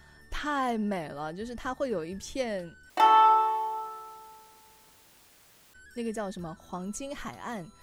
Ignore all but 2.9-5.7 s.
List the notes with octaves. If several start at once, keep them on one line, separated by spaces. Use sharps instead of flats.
F#4 A4